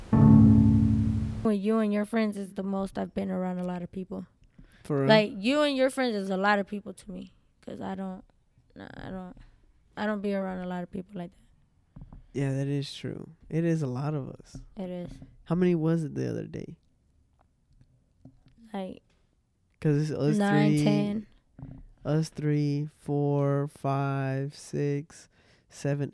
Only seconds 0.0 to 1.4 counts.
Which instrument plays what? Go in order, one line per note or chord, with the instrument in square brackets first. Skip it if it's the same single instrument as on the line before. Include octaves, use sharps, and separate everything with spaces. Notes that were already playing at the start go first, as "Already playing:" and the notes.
[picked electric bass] D1 G1 C#3 A3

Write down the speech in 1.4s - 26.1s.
with you and your friends is the most I've been around a lot of people. For real. Like you and your friends is a lot of people to me. Cause I don't, nah, I don't, I don't be around a lot of people like that. yeah, that is true. It is a lot of us. It is How many was it the other day? like Cause it's us nine, three, ten. us three, four, five, six, seven,